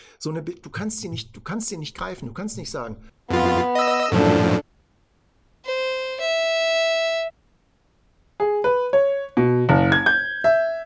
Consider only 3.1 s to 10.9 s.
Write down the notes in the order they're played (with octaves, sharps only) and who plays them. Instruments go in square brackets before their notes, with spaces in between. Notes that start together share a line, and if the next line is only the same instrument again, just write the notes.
[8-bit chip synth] F2 F4 [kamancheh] B3
[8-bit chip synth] D#5 E6
[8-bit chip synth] F#2 A2 F3 [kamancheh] D4 A4
[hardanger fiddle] C5
E5
[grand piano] G#4
B4
C#5
B2
F#1
G#6
G6
E5